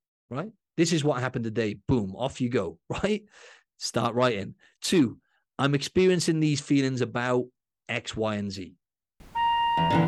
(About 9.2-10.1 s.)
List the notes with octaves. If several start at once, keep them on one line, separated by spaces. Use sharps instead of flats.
A#5
E2
A#2 D3 E3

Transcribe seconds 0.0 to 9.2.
right? This is what happened today. Boom, off you go, right? Start writing. Two, I'm experiencing these feelings about X, Y, and Z.